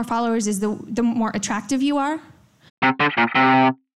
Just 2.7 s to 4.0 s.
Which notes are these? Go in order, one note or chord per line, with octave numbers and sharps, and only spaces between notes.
C3
D3
A#2
C3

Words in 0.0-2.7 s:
followers is the, the more attractive you are